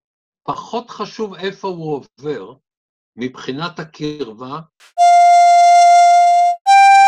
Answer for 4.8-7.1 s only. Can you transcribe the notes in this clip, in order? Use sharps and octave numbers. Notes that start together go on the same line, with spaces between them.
F5
G5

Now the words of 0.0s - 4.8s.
פחות חשוב איפה הוא עובר, מבחינת הקרבה,